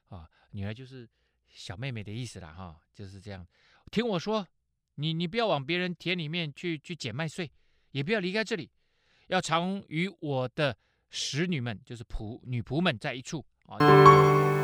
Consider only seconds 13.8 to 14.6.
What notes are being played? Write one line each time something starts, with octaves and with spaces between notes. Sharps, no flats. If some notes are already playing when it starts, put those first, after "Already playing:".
Already playing: D3 C6
G3
C#6